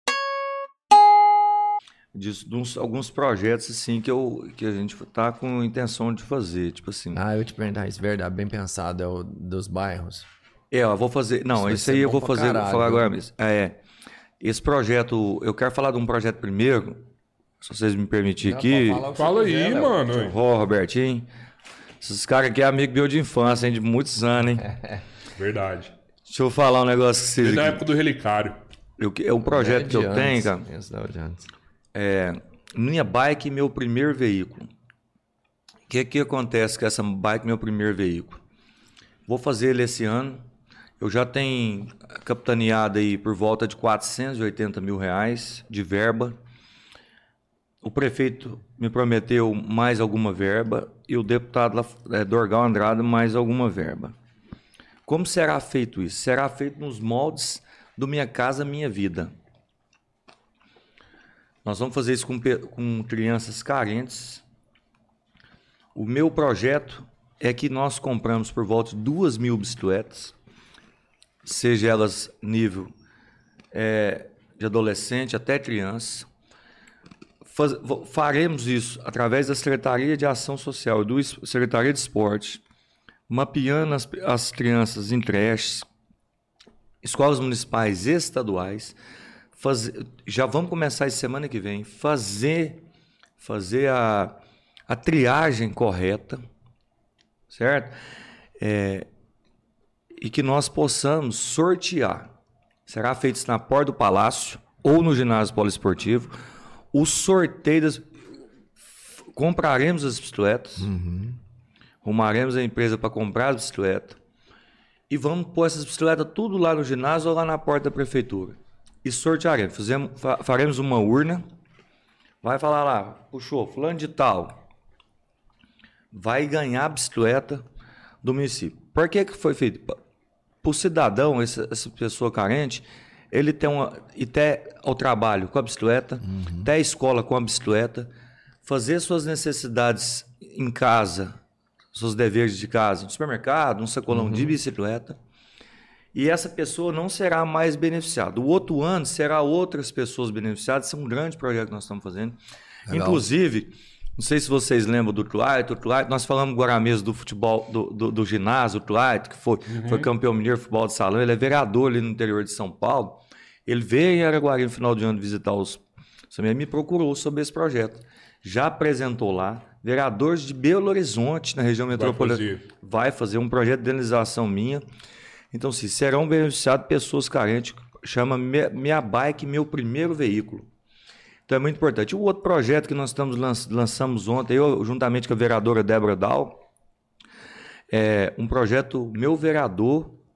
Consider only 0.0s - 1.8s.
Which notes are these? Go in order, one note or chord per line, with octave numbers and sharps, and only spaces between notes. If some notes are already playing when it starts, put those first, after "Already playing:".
C#5
G#4